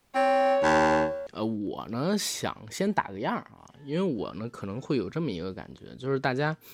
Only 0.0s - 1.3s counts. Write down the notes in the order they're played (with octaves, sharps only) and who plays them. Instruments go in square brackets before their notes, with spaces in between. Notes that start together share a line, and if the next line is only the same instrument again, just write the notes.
[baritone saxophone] C4 [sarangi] C#5
[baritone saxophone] D#2